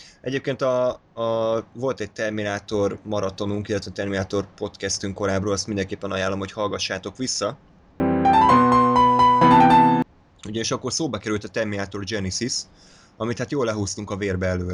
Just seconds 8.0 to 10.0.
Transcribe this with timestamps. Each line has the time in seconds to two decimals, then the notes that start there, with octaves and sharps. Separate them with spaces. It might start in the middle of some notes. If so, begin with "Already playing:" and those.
Already playing: F2 E3 G3 C4
8.25 G5
8.33 A5
8.41 B5
8.49 B2 B3 C6
8.72 C6
8.96 B5
9.19 B5
9.41 C3 E3 B3 B5
9.51 A5
9.60 G5
9.70 A5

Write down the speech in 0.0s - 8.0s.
Egyébként a, a, volt egy Terminátor maratonunk, illetve Terminátor podcastünk korábbról, azt mindenképpen ajánlom, hogy hallgassátok vissza.